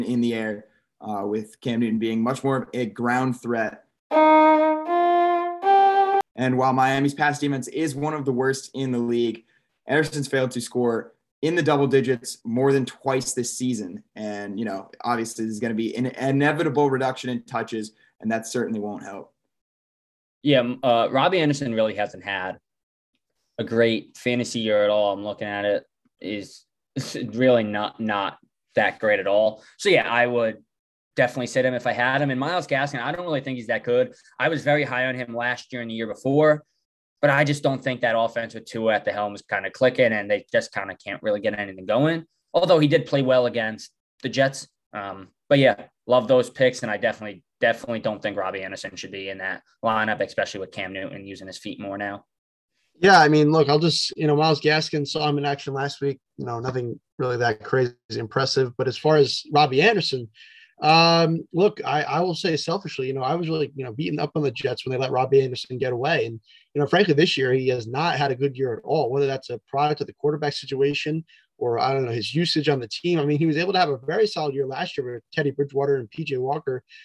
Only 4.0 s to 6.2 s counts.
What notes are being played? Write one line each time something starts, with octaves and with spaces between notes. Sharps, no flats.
D#4
F4
G4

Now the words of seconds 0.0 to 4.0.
in the air, uh, with Cam Newton being much more of a ground threat.